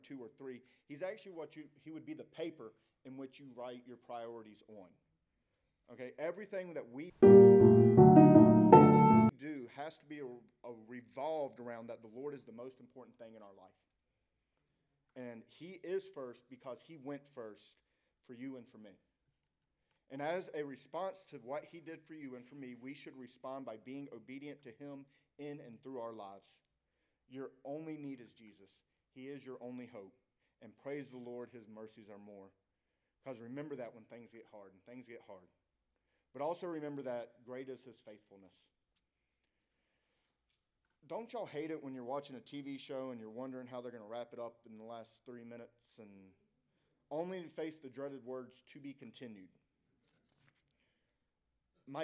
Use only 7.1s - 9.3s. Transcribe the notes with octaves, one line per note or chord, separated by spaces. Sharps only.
A#2 G3 A#3 G4
A#2 A3
D3 F#3 A3 F#4
D#4
A#2 F#3 A3 D#4
D3 F#3 A3 A4
A#2 A3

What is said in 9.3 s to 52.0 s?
do has to be a, a revolved around that the Lord is the most important thing in our life. And He is first because He went first for you and for me. And as a response to what He did for you and for me, we should respond by being obedient to Him in and through our lives. Your only need is Jesus, He is your only hope. And praise the Lord, His mercies are more. Because remember that when things get hard, and things get hard. But also remember that great is his faithfulness. Don't y'all hate it when you're watching a TV show and you're wondering how they're going to wrap it up in the last three minutes and only to face the dreaded words to be continued? My